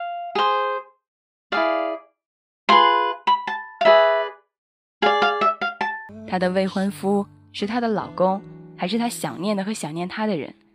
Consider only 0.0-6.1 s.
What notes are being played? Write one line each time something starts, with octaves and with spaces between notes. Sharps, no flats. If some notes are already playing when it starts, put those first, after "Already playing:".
Already playing: F5
G#4 C5
E4 G#4 D5 F5
F4 G#4 B4 C6
B5
A5
F5
G#4 B4 D5 E5
G#4 D5 F5
F5
E5
F5
A5